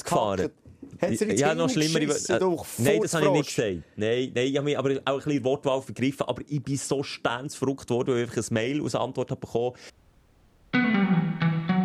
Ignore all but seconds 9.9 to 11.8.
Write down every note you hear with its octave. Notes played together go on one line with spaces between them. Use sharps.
B3
A3
G3
F#3
E3
E3
F#3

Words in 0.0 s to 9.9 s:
gefahren. hat's Hat's dir jetzt ja, noch schlimmer. äh, du nein, das habe ich nicht gesagt. Nein, nein, ich habe mich aber auch ein bisschen Wortwahl vergriffen, aber ich bin so sternsverrückt worden, weil ich ein Mail aus Antwort habe bekommen,